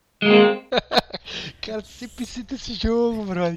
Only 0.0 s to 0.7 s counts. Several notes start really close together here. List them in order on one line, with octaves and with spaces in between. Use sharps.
G#3 A#3 C4